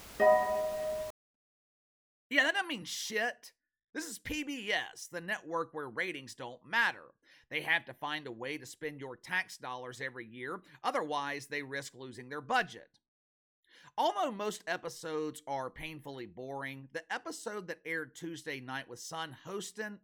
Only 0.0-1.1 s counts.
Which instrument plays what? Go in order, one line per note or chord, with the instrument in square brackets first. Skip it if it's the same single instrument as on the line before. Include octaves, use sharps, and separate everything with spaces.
[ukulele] D#5 F#5 B5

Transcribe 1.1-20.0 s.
Yeah, that doesn't mean shit. This is PBS, the network where ratings don't matter. They have to find a way to spend your tax dollars every year, otherwise, they risk losing their budget. Although most episodes are painfully boring, the episode that aired Tuesday night with Sun Hostin,